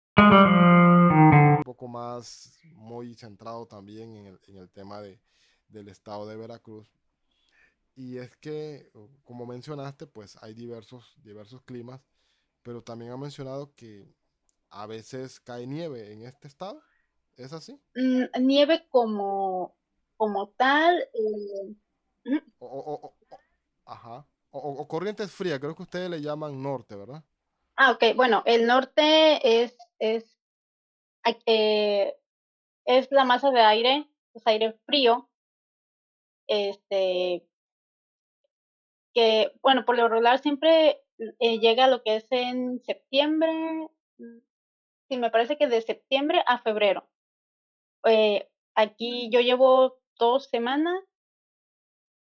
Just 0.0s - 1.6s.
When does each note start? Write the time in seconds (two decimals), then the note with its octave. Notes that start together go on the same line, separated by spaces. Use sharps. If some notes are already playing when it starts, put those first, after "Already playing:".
0.18 G#3
0.31 G3
0.45 F3
1.10 D#3
1.32 D3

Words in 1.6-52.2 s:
poco más muy centrado también en el, en el tema de, del estado de Veracruz. Y es que, como mencionaste, pues hay diversos, diversos climas, pero también ha mencionado que a veces cae nieve en este estado. ¿Es así? Mm, nieve como como tal. Eh, o, ajá. O, corrientes frías, creo que ustedes le llaman norte, ¿verdad? Ah, ok. Bueno, el norte es, es, eh, es la masa de aire, es aire frío. Este, que, bueno, por lo regular siempre eh, llega lo que es en septiembre, mm, sí, me parece que de septiembre a febrero. aquí yo llevo dos semanas,